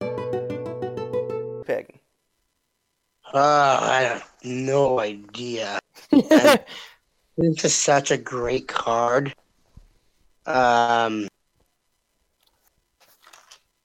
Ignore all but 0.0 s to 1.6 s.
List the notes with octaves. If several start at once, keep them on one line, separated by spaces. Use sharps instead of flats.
B2 A3 D5
B4
F#4
D4
E4
F#4
A4
B4
A4